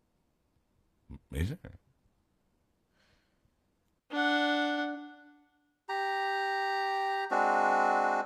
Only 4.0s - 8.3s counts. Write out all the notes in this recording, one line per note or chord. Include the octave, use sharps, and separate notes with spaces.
D4 F#5
G4 A#5
G#3 C4 D4 F#4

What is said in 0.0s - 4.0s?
没事儿。